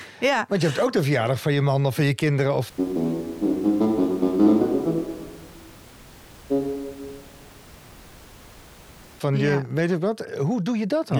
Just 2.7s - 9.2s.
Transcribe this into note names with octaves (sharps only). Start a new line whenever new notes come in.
F#2
E2
G#2
F#2
G#2
A2
F#2
F#2
G#2
A2
B2
C#3
E3
C#3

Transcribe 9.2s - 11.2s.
van je, Ja. weet je wat. Hoe doe je dat dan?